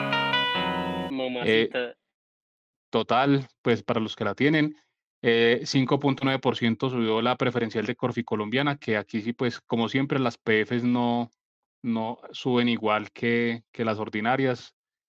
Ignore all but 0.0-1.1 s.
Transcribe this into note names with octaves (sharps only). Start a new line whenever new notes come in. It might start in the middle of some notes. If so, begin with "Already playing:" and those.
Already playing: C#3 G#3 B3
A#4
B4
F2 D#3 F#3